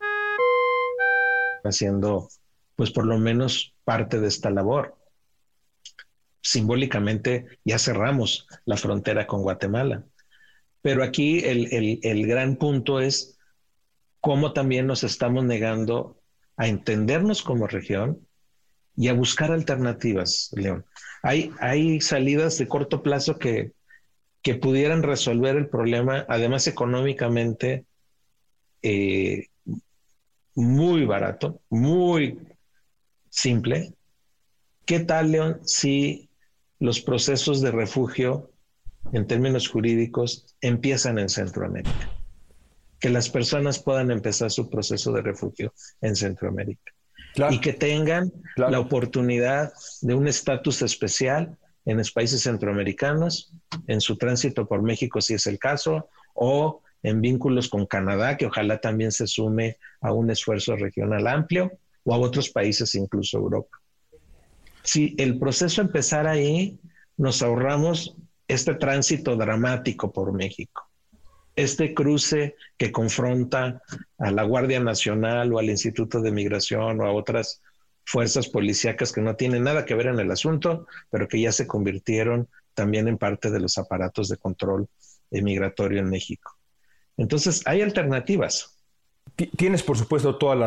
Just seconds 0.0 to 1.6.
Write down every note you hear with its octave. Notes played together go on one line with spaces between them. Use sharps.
G#4
B4 C6
G5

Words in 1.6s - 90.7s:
haciendo, pues por lo menos parte de esta labor simbólicamente ya cerramos la frontera con Guatemala. Pero aquí el, gran punto es cómo también nos estamos negando a entendernos como región y a buscar alternativas, León. Hay, salidas de corto plazo que, que pudieran resolver el problema, además económicamente eh, muy barato, muy simple. ¿Qué tal, León, si los procesos de refugio, en términos jurídicos, empiezan en Centroamérica. Que las personas puedan empezar su proceso de refugio en Centroamérica. Y que tengan la oportunidad de un estatus especial en los países centroamericanos, en su tránsito por México, si es el caso, o en vínculos con Canadá, que ojalá también se sume a un esfuerzo regional amplio, o a otros países, incluso Europa. Si el proceso empezara ahí, nos ahorramos este tránsito dramático por México, este cruce que confronta a la Guardia Nacional o al Instituto de Migración o a otras fuerzas policíacas que no tienen nada que ver en el asunto, pero que ya se convirtieron también en parte de los aparatos de control migratorio en México. Entonces, hay alternativas. Tienes por supuesto toda la